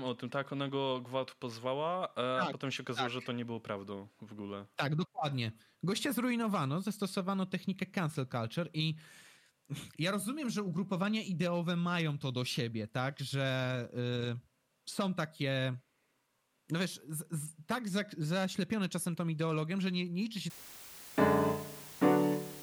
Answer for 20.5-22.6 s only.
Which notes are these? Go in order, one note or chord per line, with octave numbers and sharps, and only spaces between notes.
F#2 D3 G#3 D4
D3 F#3 B3 D4 F#4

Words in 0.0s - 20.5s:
o tym, tak, ona go gwałt pozwała, e, a tak, potem się okazało, tak. że to nie było prawdą w ogóle. Tak, dokładnie. Gościa zrujnowano, zastosowano technikę cancel culture i ja rozumiem, że ugrupowania ideowe mają to do siebie, tak, że y, są takie no wiesz, z, z, tak za, zaślepione czasem tą ideologią, że nie, nie liczy się